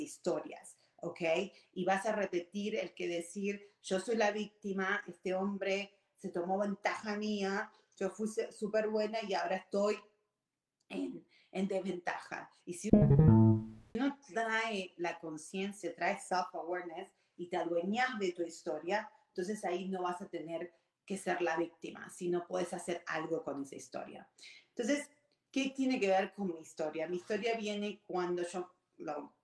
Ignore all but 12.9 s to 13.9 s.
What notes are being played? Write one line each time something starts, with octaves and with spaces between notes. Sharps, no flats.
G#3
D3
C#3
D#3
A2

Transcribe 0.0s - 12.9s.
historias, ¿ok? Y vas a repetir el que decir, yo soy la víctima, este hombre se tomó ventaja mía, yo fui súper buena y ahora estoy en, en desventaja. Y si